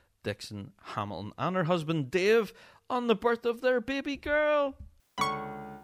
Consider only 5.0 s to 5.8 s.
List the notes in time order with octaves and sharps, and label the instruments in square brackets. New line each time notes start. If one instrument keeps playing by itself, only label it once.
[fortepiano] C#2 D3 [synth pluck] B5 C#6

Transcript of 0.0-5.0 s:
Dixon Hamilton and her husband Dave on the birth of their baby girl.